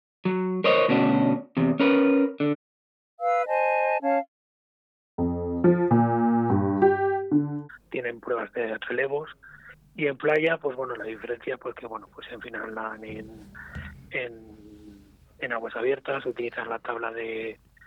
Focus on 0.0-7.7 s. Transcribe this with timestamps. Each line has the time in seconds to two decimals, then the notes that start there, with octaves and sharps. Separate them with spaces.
0.25 F#3
0.64 A#4 C5 C#5 D#5
0.88 D2 B2 C#4 D4 F#4
1.57 E2 C3
1.80 C#4 A#4 B4
2.40 D3
3.20 B4 F5 E6
3.47 C5 D#5 G#5 A5
4.02 C#4 C#5 F5 A5
5.18 F2
5.64 F3
5.91 A#2
6.50 G2
6.82 G4
7.31 D3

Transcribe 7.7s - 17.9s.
tienen pruebas de relevos, y en playa, pues bueno, la diferencia, pues que bueno, pues en final en, en, en aguas abiertas utilizan la tabla de,